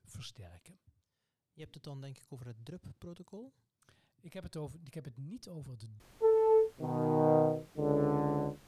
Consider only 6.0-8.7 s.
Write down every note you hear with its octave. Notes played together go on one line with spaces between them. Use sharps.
A4
B2 D#3
C#2 D3